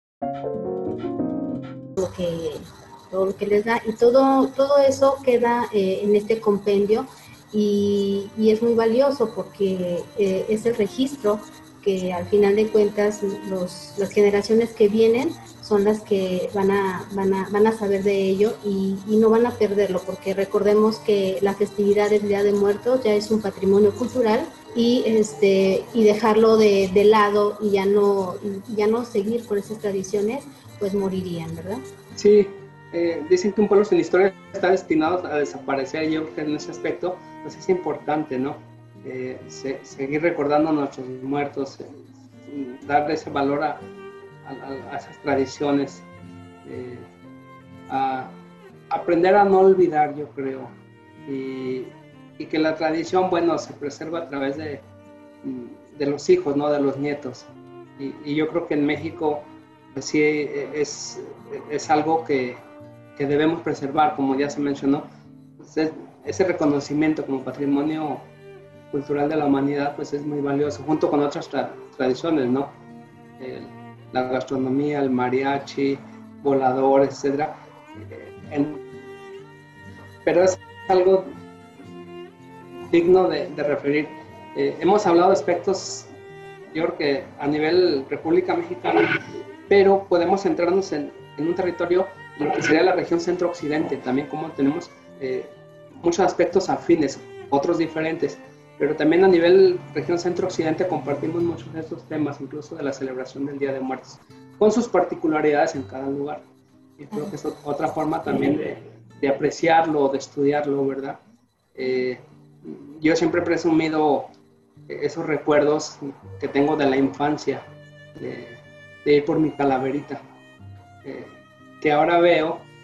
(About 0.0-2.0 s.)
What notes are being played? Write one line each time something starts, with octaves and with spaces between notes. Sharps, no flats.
C#3 C#5 F5
A4 C5
F#3 A3
F#4 A#4
A#2 D#4 F#4
C#4 F4
F3 A#3 C4 D#4
C#4
C3 C4